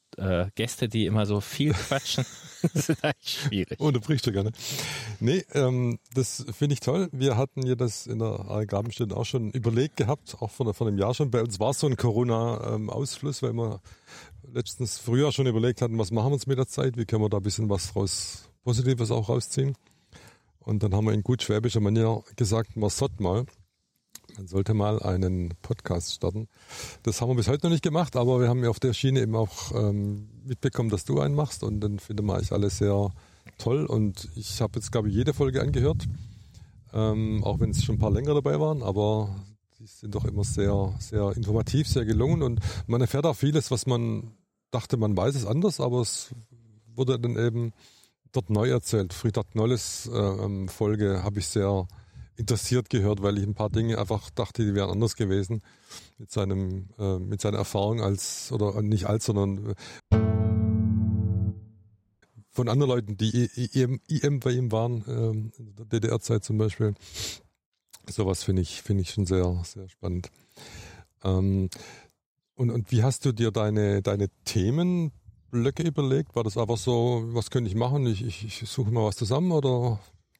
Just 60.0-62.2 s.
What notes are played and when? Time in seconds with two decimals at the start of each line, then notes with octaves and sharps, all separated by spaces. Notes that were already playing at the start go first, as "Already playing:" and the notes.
60.12 F#2 A2 A3